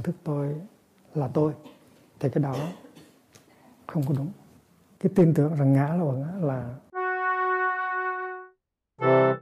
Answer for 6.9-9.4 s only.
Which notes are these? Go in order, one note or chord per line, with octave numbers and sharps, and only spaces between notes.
F#4
C3 E3 G3 A4